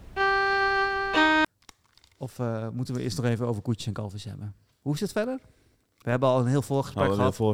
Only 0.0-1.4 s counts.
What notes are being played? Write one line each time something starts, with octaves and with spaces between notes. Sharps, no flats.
G4
D#4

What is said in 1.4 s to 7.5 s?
Of moeten we eerst nog even over koetjes en kalfjes hebben? Hoe is het verder? We hebben al een heel voorgesprek Oh, we hebben een gehad.